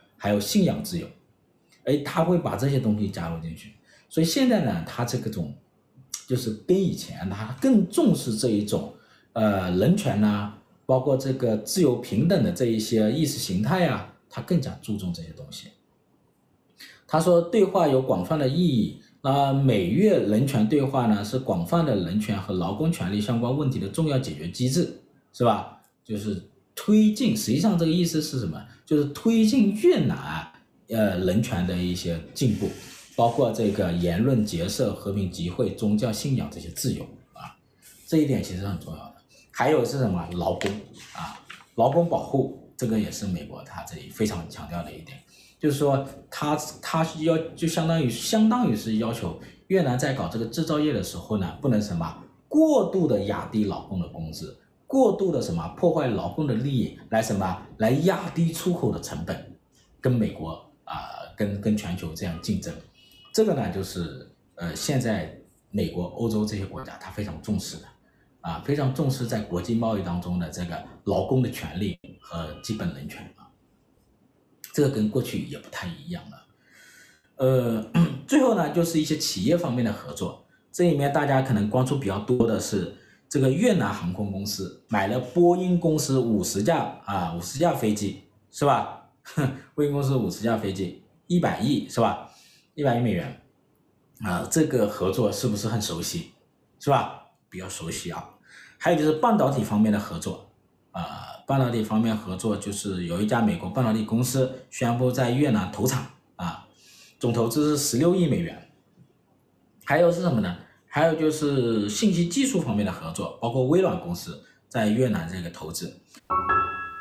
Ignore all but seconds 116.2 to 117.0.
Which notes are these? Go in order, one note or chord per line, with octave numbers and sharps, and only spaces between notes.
C#6 E6
E6 G#6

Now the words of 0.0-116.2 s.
还有信仰自由。哎，他会把这些东西加入进去。所以现在呢，他这个种就是跟以前他更重视这一种呃人权呐、包括这个自由平等的这一些意识形态啊，他更加注重这些东西。他说，对话有广泛的意义。那美越人权对话呢，是广泛的人权和劳工权利相关问题的重要解决机制，是吧？就是推进，实际上这个意思是什么？就是推进越南呃人权的一些进步，包括这个言论、结社、和平集会、宗教信仰这些自由啊，这一点其实很重要的。还有是什么？劳工啊，劳工保护，这个也是美国它这里非常强调的一点。就是说他，他要就相当于相当于是要求越南在搞这个制造业的时候呢，不能什么过度的压低劳工的工资，过度的什么破坏劳工的利益，来什么来压低出口的成本，跟美国啊、跟跟全球这样竞争，这个呢就是呃现在美国、欧洲这些国家他非常重视的啊，非常重视在国际贸易当中的这个劳工的权利和基本人权啊。这个跟过去也不太一样了，呃，最后呢，就是一些企业方面的合作。这里面大家可能关注比较多的是，这个越南航空公司买了波音公司五十架啊，五十架飞机是吧？波音公司五十架飞机，一百亿是吧？一百亿美元。啊，这个合作是不是很熟悉？是吧？比较熟悉啊。还有就是半导体方面的合作啊，半导体方面合作就是有一家美国半导体公司宣布在越南投产啊，总投资是十六亿美元。还有是什么呢？还有就是信息技术方面的合作，包括微软公司在越南这个投资。